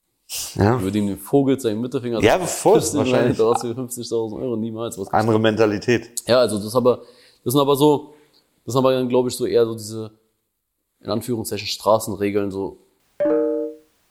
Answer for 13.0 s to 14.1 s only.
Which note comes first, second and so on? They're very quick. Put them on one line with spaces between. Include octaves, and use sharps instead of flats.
D5 D#4 A#4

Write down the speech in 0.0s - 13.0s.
Ja. Würde ihm den Vogel seinen Mittelfinger Ja, voll, wahrscheinlich. Da hast du 50.000 Euro niemals. Was Andere Mentalität. Ja, also das ist aber, das sind aber so, das sind aber dann, glaube ich, so eher so diese, in Anführungszeichen, Straßenregeln so